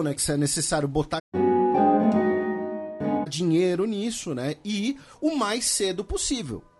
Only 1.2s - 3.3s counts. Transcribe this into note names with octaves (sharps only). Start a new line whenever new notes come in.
G3 B3 C#4 F#4
G#3 D4 G#4 C5 D5 G5
G#3 A3 B3
D#4 F#4 D#5
D3 G#3 B3 C#4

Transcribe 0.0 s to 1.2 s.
né, que é necessário botar